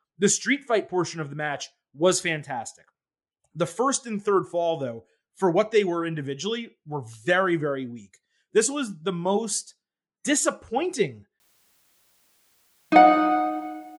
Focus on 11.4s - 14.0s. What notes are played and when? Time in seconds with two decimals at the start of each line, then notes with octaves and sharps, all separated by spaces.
12.92 D#4 F#5